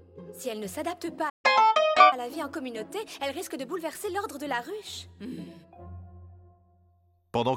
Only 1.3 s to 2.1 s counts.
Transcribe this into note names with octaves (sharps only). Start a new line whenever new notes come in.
C5 G#5 C6
A4
D#5
D#4 F#5 D6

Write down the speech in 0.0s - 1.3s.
Si elle ne s'adapte pas